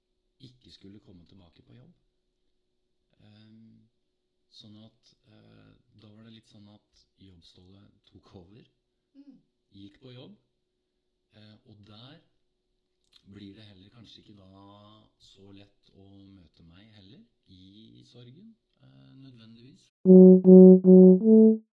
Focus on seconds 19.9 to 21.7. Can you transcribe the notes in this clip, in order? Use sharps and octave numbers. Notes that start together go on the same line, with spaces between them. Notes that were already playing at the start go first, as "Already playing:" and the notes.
F#3
F#3
F#3
A3